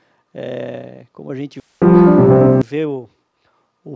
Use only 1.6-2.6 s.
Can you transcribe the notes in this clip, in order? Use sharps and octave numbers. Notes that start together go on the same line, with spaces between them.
F3 G3
D4
C3
C4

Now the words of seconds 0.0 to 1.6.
é, como a gente